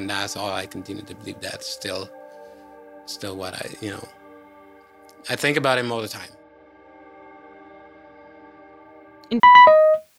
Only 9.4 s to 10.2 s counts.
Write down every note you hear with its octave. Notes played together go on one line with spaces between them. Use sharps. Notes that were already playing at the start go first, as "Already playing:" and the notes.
B5
B5
D#5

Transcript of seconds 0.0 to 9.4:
and that's all I continue to believe. That's still still what I you know. I think about him all the time. In